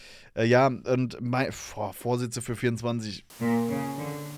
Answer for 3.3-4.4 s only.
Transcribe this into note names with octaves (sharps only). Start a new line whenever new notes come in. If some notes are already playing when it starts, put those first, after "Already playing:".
A#2
C#3
D3